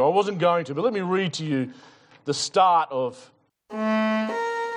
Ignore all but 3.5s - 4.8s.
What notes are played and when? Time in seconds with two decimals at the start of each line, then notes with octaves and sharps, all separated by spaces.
3.73 A3
4.31 A#4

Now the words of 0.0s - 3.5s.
I wasn't going to, but let me read to you the start of